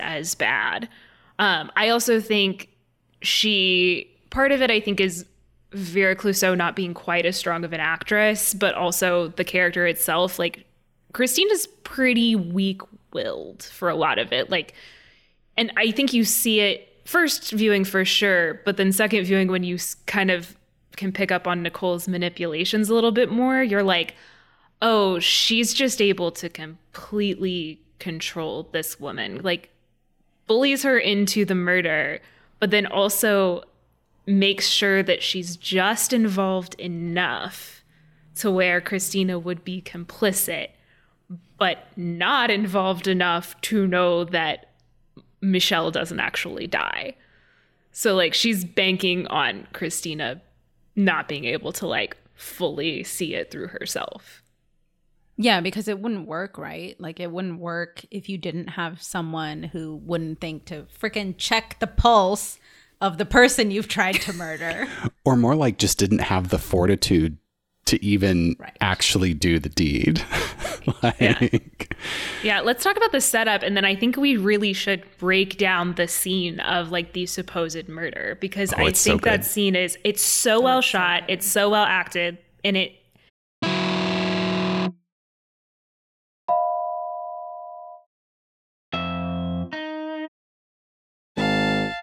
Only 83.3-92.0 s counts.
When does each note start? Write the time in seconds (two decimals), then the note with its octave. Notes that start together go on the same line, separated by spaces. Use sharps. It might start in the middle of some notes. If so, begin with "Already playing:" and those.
83.63 F#3 E4
86.48 D#5 F5 B5
88.93 F2 E5
89.73 D#4
91.37 G#1 F5 A5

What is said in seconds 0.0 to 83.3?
as bad um i also think she part of it i think is vera Clouzot not being quite as strong of an actress but also the character itself like christina's pretty weak-willed for a lot of it like and I think you see it first viewing for sure, but then second viewing when you kind of can pick up on Nicole's manipulations a little bit more, you're like, oh, she's just able to completely control this woman. Like, bullies her into the murder, but then also makes sure that she's just involved enough to where Christina would be complicit, but not involved enough to know that Michel doesn't actually die. So like she's banking on Christina not being able to like fully see it through herself. Yeah, because it wouldn't work, right? Like it wouldn't work if you didn't have someone who wouldn't think to freaking check the pulse of the person you've tried to murder. Or more like just didn't have the fortitude to even Right. actually do the deed. like, Yeah, let's talk about the setup and then I think we really should break down the scene of like the supposed murder because I Oh, it's so think that scene is it's so well shot, it's so well acted and it